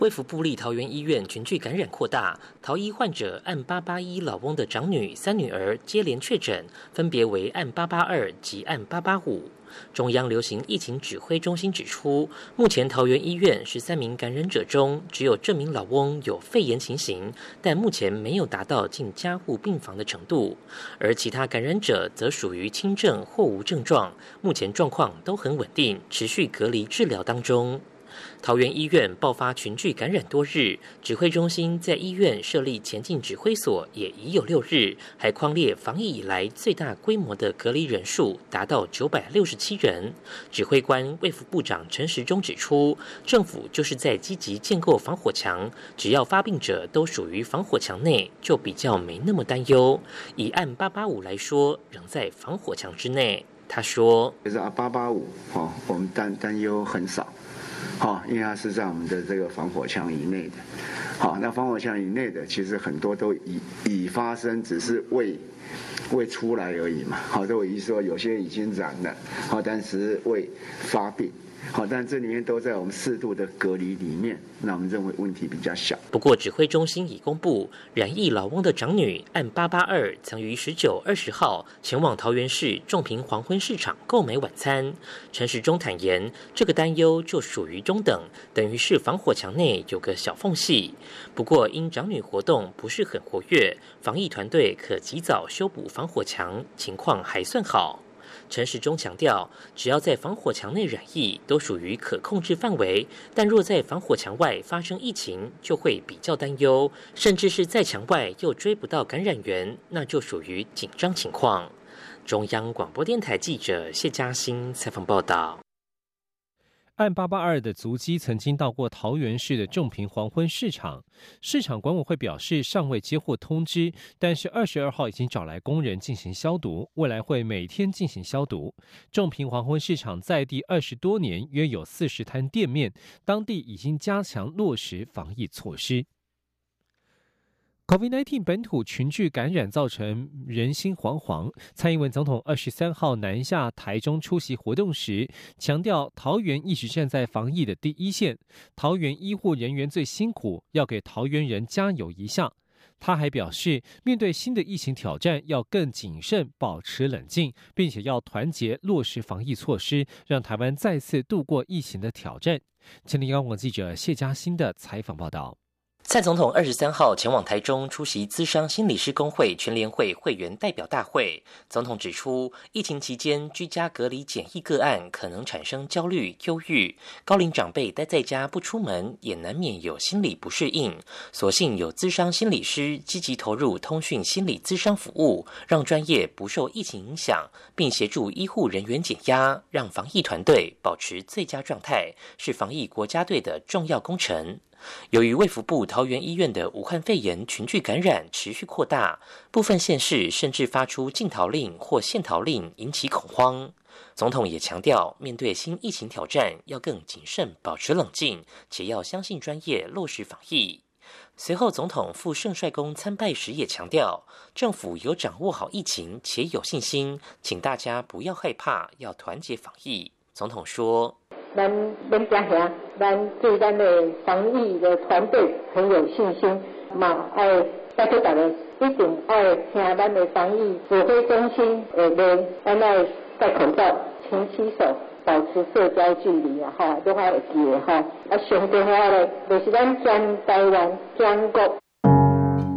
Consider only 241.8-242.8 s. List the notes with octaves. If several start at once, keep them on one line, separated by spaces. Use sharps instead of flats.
F#2 C#3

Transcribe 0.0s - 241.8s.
卫福部立桃园医院群聚感染扩大，桃医患者按八八一老翁的长女、三女儿接连确诊，分别为按八八二及按八八五。中央流行疫情指挥中心指出，目前桃园医院十三名感染者中，只有这名老翁有肺炎情形，但目前没有达到进加护病房的程度，而其他感染者则属于轻症或无症状，目前状况都很稳定，持续隔离治疗当中。桃园医院爆发群聚感染多日，指挥中心在医院设立前进指挥所也已有六日，还框列防疫以来最大规模的隔离人数达到九百六十七人。指挥官卫副部长陈时中指出，政府就是在积极建构防火墙，只要发病者都属于防火墙内，就比较没那么担忧。以按八八五来说，仍在防火墙之内。他说：“就是啊，八八五，哈，我们担担忧很少。”好，因为它是在我们的这个防火墙以内的。好，那防火墙以内的，其实很多都已已发生，只是未未出来而已嘛。好，这我意思说，有些已经染了，好，但是未发病。好，但这里面都在我们适度的隔离里面，那我们认为问题比较小。不过，指挥中心已公布，染疫老翁的长女按八八二曾于十九、二十号前往桃园市仲平黄昏市场购买晚餐。陈时中坦言，这个担忧就属于中等，等于是防火墙内有个小缝隙。不过，因长女活动不是很活跃，防疫团队可及早修补防火墙，情况还算好。陈时中强调，只要在防火墙内染疫，都属于可控制范围；但若在防火墙外发生疫情，就会比较担忧，甚至是在墙外又追不到感染源，那就属于紧张情况。中央广播电台记者谢嘉欣采访报道。案八八二的足迹曾经到过桃园市的仲平黄昏市场，市场管委会表示尚未接获通知，但是二十二号已经找来工人进行消毒，未来会每天进行消毒。仲平黄昏市场在地二十多年，约有四十摊店面，当地已经加强落实防疫措施。COVID-19 本土群聚感染造成人心惶惶。蔡英文总统二十三号南下台中出席活动时，强调桃园一直站在防疫的第一线，桃园医护人员最辛苦，要给桃园人加油一下。他还表示，面对新的疫情挑战，要更谨慎，保持冷静，并且要团结落实防疫措施，让台湾再次度过疫情的挑战。请听央广记者谢嘉欣的采访报道。蔡总统二十三号前往台中出席资商心理师工会全联会会员代表大会。总统指出，疫情期间居家隔离检疫个案可能产生焦虑、忧郁，高龄长辈待在家不出门，也难免有心理不适应。所幸有资商心理师积极投入通讯心理咨商服务，让专业不受疫情影响，并协助医护人员减压，让防疫团队保持最佳状态，是防疫国家队的重要工程。由于卫福部桃园医院的武汉肺炎群聚感染持续扩大，部分县市甚至发出禁逃令或限逃令，引起恐慌。总统也强调，面对新疫情挑战，要更谨慎，保持冷静，且要相信专业，落实防疫。随后，总统赴圣帅宫参拜时也强调，政府有掌握好疫情，且有信心，请大家不要害怕，要团结防疫。总统说：“咱咱家乡，咱对咱的防疫的团队很有信心，嘛爱大家大家一定爱听咱的防疫指挥中心的令，咱爱戴口罩，勤洗手。”保持社交距离啊，哈，都还会记的哈。啊，上重要的就是咱全台湾、全国